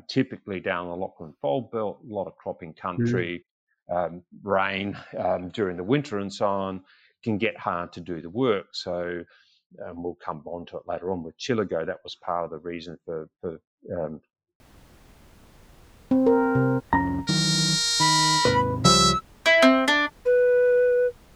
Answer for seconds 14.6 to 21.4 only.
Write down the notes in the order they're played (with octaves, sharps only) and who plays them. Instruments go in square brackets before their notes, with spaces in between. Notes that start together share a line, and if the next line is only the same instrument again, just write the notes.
[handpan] C4
A#4
C3
[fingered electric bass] C2 F2 C#4 [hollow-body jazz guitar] A#5
[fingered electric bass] D#3 E3 F#3 [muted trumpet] A#4
[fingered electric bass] D#3 [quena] B5
[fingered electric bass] D#2 G#2 C3 [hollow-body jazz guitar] B4
[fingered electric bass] C#2 [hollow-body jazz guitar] C#3 F3 G3 [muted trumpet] E5 [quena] E6
[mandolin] E4
C4
D4
[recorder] B4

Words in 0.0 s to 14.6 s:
typically down the Lachlan Fold Belt, a lot of cropping country, mm. um, rain um, during the winter, and so on, can get hard to do the work. So um, we'll come on to it later on with Chillagoe. That was part of the reason for, for um,